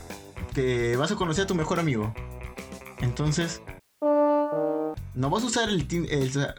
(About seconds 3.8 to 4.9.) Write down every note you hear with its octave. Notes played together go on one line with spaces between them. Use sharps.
D4
D#3